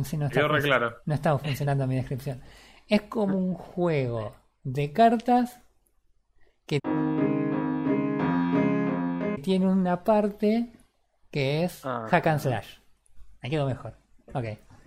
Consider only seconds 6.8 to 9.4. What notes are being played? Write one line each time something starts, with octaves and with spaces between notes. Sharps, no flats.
F2 D#3
C#3 G#3
F2
C#3 G#3
F2 F3
C#3 G#3
F2
G#3